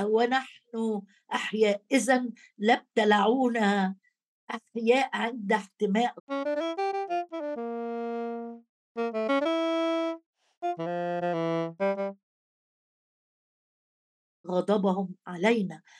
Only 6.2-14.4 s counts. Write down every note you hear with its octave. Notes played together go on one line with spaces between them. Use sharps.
C#4
D4
D4
E4
G4
G4
F4
E4
D4
A#3
A#3
A3
C#4
D4
E4
F4
E3
F3
F3
E3
G3
G3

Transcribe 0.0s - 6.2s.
ونحن أحياء. اذا لابتلعونا أحياء عند احتماء